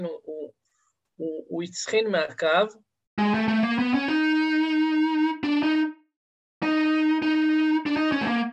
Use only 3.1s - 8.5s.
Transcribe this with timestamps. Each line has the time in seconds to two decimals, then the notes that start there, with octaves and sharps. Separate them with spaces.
3.18 G#3
3.34 A3
3.48 A3
3.63 A#3
3.79 B3
3.94 C#4
4.08 D#4
5.44 D4
5.63 D#4
6.63 D#4
7.22 D#4
7.86 D4
7.97 D#4
8.12 C#4
8.21 A3
8.27 A#3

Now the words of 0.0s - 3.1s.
הוא, הוא, הוא, הוא הצחין מהקו,